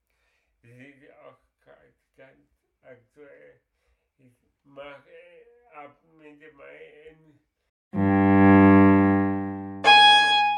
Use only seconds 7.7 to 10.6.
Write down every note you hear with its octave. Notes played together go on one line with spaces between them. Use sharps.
G2
G#5